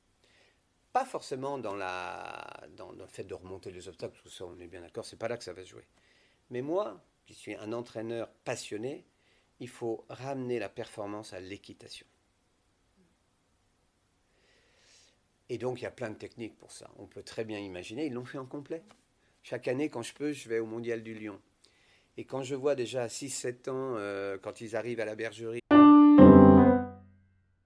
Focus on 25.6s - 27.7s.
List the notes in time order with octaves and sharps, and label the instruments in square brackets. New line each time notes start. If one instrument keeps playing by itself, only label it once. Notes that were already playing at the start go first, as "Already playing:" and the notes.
[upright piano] D4
[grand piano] F#2 D3 G3 B3 [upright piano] C4
[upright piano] B3